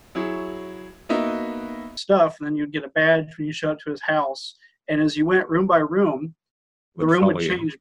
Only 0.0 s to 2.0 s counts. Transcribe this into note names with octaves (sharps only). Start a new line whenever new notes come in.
F#3 E4 G#4 C#5
A#3 B3 D#4 F#4 D#5 E5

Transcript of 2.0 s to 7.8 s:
stuff, and then you'd get a badge when you showed up to his house. And as you went room by room, the Would room would follow you. change